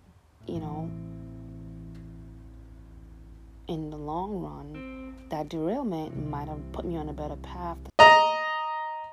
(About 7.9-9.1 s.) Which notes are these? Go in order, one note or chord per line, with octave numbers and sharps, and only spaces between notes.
D#5 A#5